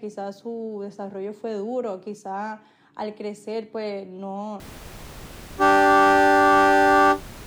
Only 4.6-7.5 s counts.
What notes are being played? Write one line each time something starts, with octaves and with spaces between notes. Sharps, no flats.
D4 G4